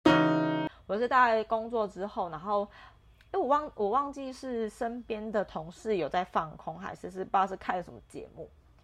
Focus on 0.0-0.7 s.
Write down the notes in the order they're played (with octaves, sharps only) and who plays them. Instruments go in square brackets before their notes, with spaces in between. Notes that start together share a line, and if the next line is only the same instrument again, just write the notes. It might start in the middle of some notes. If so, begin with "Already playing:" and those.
[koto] C#3 E3 G#3 C#4 F#4 [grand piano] D#4